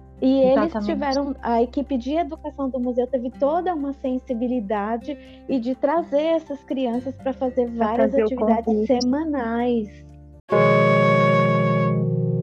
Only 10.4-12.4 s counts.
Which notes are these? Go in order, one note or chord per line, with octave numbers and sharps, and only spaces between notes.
B2 D#3 F3 G#3 C#5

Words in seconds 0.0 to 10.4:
e Exatamente. eles tiveram, a equipe de educação do museu teve toda uma sensibilidade e de trazer essas crianças para fazer várias atividades semanais.